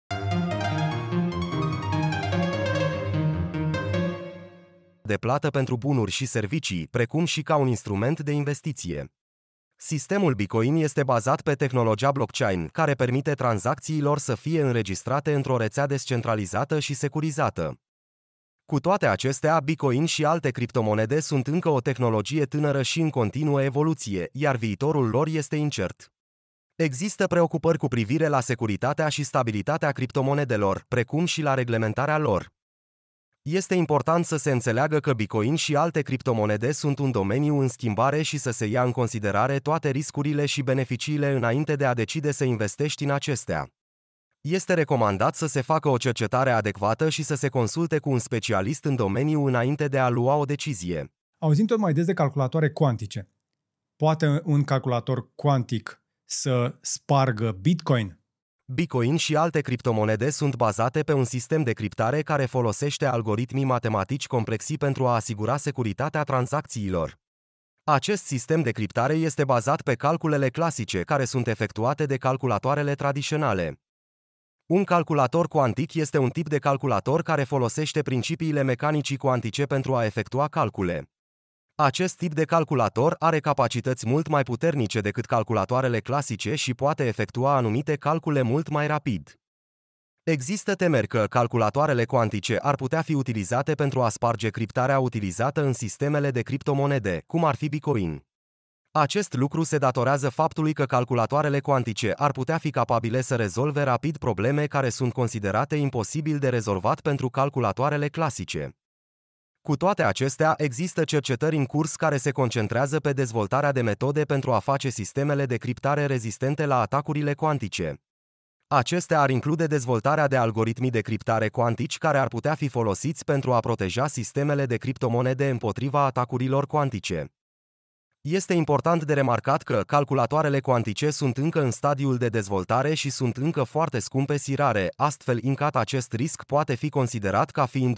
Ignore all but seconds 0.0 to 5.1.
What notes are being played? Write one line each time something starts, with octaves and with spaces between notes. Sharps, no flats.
G2 F5
F3 F5
G#2 D#5
G5
F5
D#3
G#5
A#2 C#6
F3
F2 C6
C#6
C3 D#3 C#6
D#6
G2 C#6
A#5
D#3 G#5
G#5
G2 G5
F5
F3 C#5
C#5
G#2 C#5
C5
D#3 C#5
C5
G2
D#3
F2
D#3
G2 C5
F3 C#5